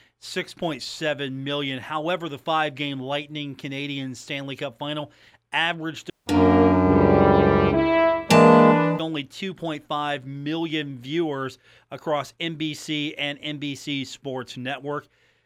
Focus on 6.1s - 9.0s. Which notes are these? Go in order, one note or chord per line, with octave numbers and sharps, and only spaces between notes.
F#2 D3 A#3 A#4
C#2 G3
E4
E3 G#3 A#3 D4 B4 A5